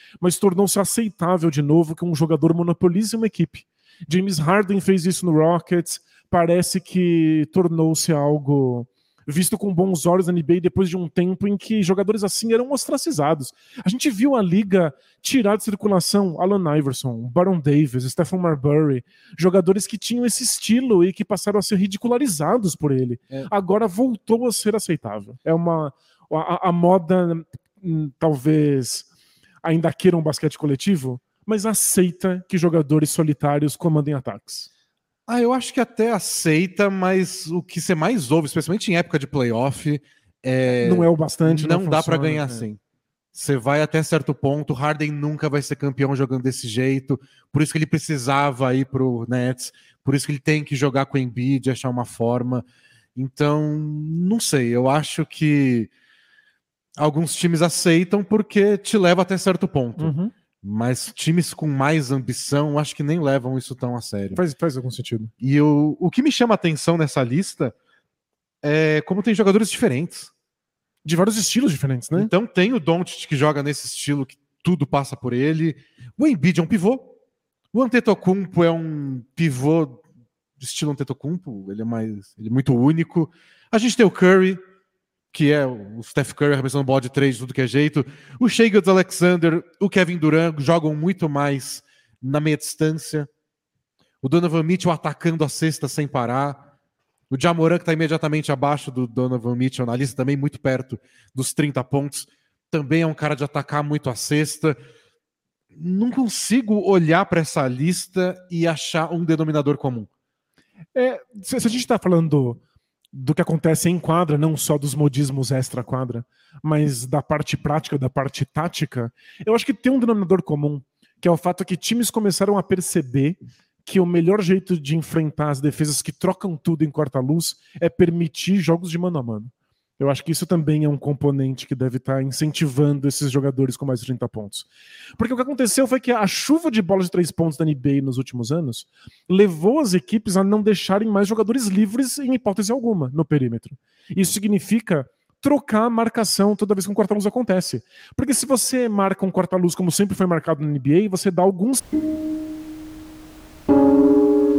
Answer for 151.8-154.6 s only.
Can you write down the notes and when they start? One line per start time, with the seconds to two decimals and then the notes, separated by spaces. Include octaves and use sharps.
151.92 D#4
153.69 C#4 D4 G#4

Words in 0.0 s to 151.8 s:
mas tornou-se aceitável de novo que um jogador monopolize uma equipe. James Harden fez isso no Rockets, parece que tornou-se algo visto com bons olhos na NBA depois de um tempo em que jogadores assim eram ostracizados. A gente viu a liga tirar de circulação Alan Iverson, Baron Davis, Stephen Marbury, jogadores que tinham esse estilo e que passaram a ser ridicularizados por ele. É. Agora voltou a ser aceitável. É uma a, a moda hum, talvez ainda queira um basquete coletivo, mas aceita que jogadores solitários comandem ataques. Ah, eu acho que até aceita, mas o que você mais ouve, especialmente em época de playoff, é... não é o bastante. Não, não dá para ganhar é. assim. Você vai até certo ponto, Harden nunca vai ser campeão jogando desse jeito, por isso que ele precisava ir pro Nets, por isso que ele tem que jogar com o Embiid, achar uma forma. Então, não sei, eu acho que alguns times aceitam porque te leva até certo ponto. Uhum. Mas times com mais ambição, acho que nem levam isso tão a sério. Faz, faz algum sentido. E eu, o que me chama a atenção nessa lista é como tem jogadores diferentes. De vários estilos diferentes, né? Então tem o Doncic que joga nesse estilo que tudo passa por ele. O Embiid é um pivô. O Antetokounmpo é um pivô estilo Antetokounmpo, ele é mais, ele é muito único. A gente tem o Curry, que é o Steph Curry arremessando bola de três de tudo que é jeito. O Shea Alexander, o Kevin Durant jogam muito mais na meia distância. O Donovan Mitchell atacando a cesta sem parar. O Jamoran, que está imediatamente abaixo do Donovan Mitchell na lista, também muito perto dos 30 pontos. Também é um cara de atacar muito a cesta. Não consigo olhar para essa lista e achar um denominador comum. É, se a gente está falando do que acontece em quadra, não só dos modismos extra-quadra, mas da parte prática, da parte tática, eu acho que tem um denominador comum, que é o fato que times começaram a perceber que o melhor jeito de enfrentar as defesas que trocam tudo em quarta-luz é permitir jogos de mano a mano. Eu acho que isso também é um componente que deve estar incentivando esses jogadores com mais de 30 pontos. Porque o que aconteceu foi que a chuva de bolas de três pontos da NBA nos últimos anos levou as equipes a não deixarem mais jogadores livres em hipótese alguma no perímetro. Isso significa trocar a marcação toda vez que um quarta-luz acontece. Porque se você marca um quarta-luz como sempre foi marcado na NBA, você dá alguns